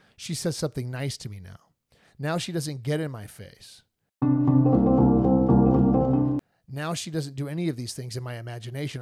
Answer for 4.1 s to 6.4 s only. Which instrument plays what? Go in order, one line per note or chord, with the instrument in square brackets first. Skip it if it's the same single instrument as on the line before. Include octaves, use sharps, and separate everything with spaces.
[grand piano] C3 [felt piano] D4
[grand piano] C3 [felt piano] D4
[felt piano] C4
[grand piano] C2 [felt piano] A#3
[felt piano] C4
[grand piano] C2 [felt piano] A#3
[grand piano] C2 [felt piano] C4
[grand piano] C2 [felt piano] A#3
[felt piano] C4
[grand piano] C2 [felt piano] A#3
[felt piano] C4
[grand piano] C3
[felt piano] D4